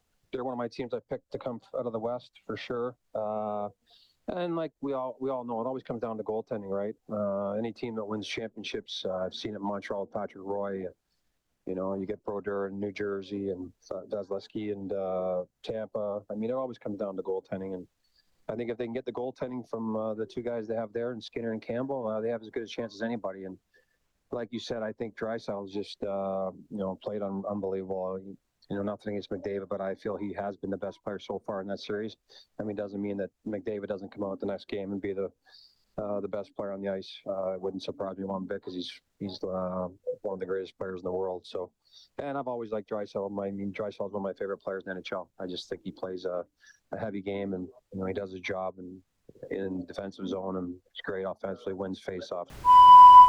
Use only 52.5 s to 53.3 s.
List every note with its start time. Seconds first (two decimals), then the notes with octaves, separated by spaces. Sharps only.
52.66 B5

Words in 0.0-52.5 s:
they're one of my teams I picked to come out of the West for sure. Uh, and like we all we all know, it always comes down to goaltending, right? Uh, any team that wins championships, uh, I've seen it in Montreal with Patrick Roy. You know, you get Brodeur in New Jersey and Vasilevskiy and uh, Tampa. I mean, it always comes down to goaltending, and I think if they can get the goaltending from uh, the two guys they have there, and Skinner and Campbell, uh, they have as good a chance as anybody. And like you said, I think Draisaitl just uh, you know played un- unbelievable. You know, nothing against McDavid, but I feel he has been the best player so far in that series. I mean, doesn't mean that McDavid doesn't come out the next game and be the uh, the best player on the ice. Uh, it wouldn't surprise me one bit because he's he's uh, one of the greatest players in the world. So, and I've always liked Draisaitl. I mean, Draisaitl is one of my favorite players in NHL. I just think he plays a, a heavy game and you know he does his job and in defensive zone and he's great offensively, wins face-off.